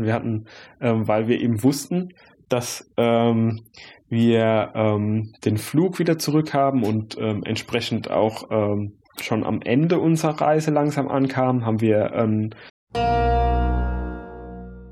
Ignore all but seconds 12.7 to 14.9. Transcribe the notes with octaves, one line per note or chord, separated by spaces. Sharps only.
B1 A#3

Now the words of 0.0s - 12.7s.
Wir hatten, ähm, weil wir eben wussten, dass ähm, wir ähm, den Flug wieder zurück haben und ähm, entsprechend auch ähm, schon am Ende unserer Reise langsam ankamen, haben wir einen